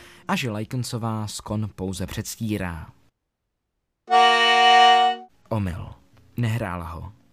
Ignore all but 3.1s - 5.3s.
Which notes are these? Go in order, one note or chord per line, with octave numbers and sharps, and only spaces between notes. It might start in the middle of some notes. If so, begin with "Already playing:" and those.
A#3 F#4 F#5